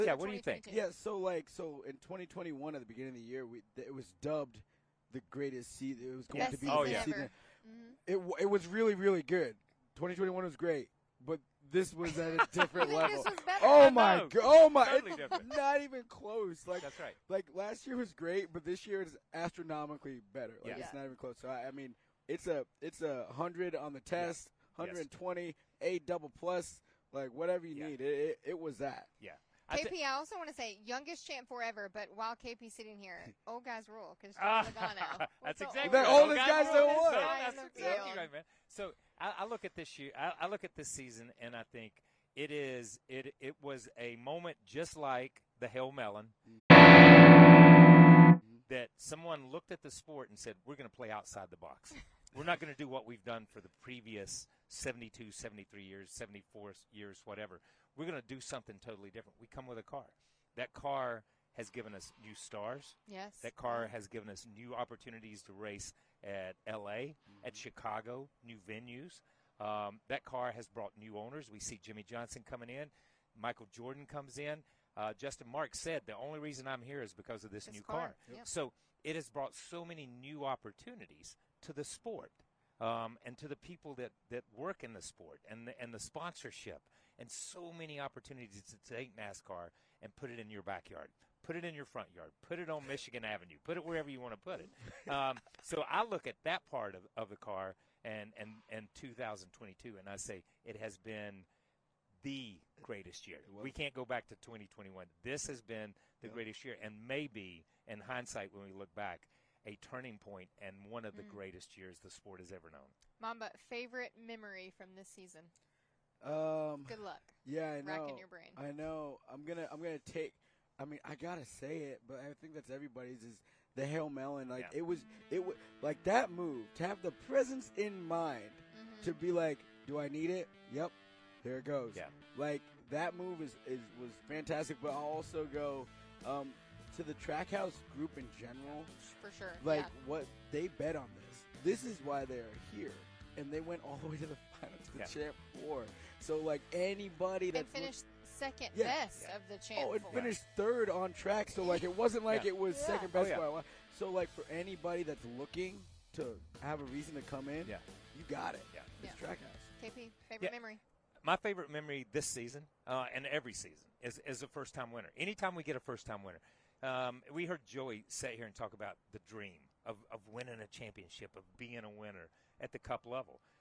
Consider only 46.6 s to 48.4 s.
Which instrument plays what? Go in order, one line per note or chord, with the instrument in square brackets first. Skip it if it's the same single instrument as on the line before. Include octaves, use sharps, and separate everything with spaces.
[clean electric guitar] E3 F3 B3 C#4 D4 E4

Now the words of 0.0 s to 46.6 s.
Yeah, what do you think? Yeah, so like so in 2021 at the beginning of the year, we it was dubbed the greatest season. It was going Best to be season the ever. season. Mhm. It w- it was really really good. 2021 was great, but this was at a different level. was. Oh my god! Oh my! Totally it's different. not even close. Like That's right. like last year was great, but this year is astronomically better. Like Yeah. it's not even close. So I, I mean, it's a it's a hundred on the test, Yes. 120, a double plus, like whatever you Yeah. need. It, it it was that. Yeah. I KP, I also want to say youngest champ forever, but while KP's sitting here, old guys rule because Ah, Logano. that's exactly The right. oldest Guy guy rule. That's won. That's exactly right, man. So I, I look at this year. I, I look at this season, and I think it is it. It was a moment just like the Hail Melon